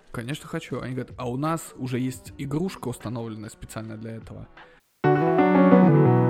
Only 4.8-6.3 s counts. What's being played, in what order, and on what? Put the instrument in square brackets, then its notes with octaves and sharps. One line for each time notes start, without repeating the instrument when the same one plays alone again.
[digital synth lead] D3 [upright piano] F#4
[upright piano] F#4
[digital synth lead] E3
[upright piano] F#4
[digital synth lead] F#3 [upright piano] D4
[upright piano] C#4
[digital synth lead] F#3 [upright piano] B3
[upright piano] E3
[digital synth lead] D3
[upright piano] F#3
[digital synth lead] B2 [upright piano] F#3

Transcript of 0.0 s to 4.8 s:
Конечно, хочу. Они говорят, а у нас уже есть игрушка установленная специально для этого.